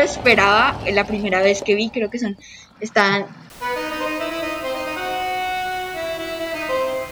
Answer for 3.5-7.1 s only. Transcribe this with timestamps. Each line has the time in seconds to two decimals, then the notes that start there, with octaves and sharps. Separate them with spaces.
3.62 B3 B4
3.76 D#4 D#5
3.91 D#4 D#5
4.01 C5
4.06 D#4 D#5
4.20 E4 E5
4.31 E4 E5
4.42 D#4 D#5
4.64 C4 C5
4.75 D#4 D#5
4.86 D#4 D#5
4.97 F#4 F#5
5.95 E4 E5
6.18 E4 E5
6.39 E4 E5
6.54 D#4 D#5
6.69 C4 C5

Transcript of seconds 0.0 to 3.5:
esperaba la primera vez que vi. Creo que son, están,